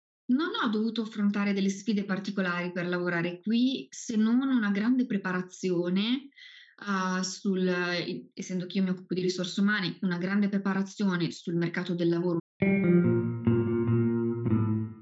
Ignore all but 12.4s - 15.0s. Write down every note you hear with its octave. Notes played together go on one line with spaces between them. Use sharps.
G3
F3
A#2
A#2
A#2
A#2
A#2
A2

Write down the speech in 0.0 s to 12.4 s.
non ho dovuto affrontare delle sfide particolari per lavorare qui, se non una grande preparazione uh, sul, essendo che io mi occupo di risorse umane, una grande preparazione sul mercato del lavoro